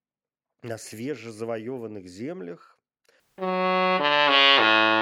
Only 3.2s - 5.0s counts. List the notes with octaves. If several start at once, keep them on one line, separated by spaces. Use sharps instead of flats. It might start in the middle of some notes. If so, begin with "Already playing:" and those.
F#3
D3
C#3
A2